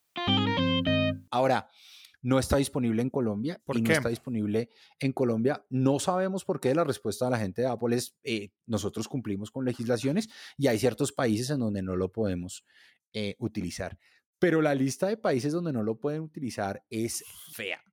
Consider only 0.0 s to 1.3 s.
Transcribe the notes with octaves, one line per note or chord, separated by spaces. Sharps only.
F4
G#2 G3 C4 D#4 G4
G#4
A#4
G2 F3 C4 C5
G2 D#3 G#3 C4 D#5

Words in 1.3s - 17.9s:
Ahora, no está disponible en Colombia ¿Por y no está disponible en Colombia. No sabemos por qué. La respuesta de la gente de Apple es eh, nosotros cumplimos con legislaciones y hay ciertos países en donde no lo podemos eh, utilizar. Pero la lista de países donde no lo pueden utilizar es fea.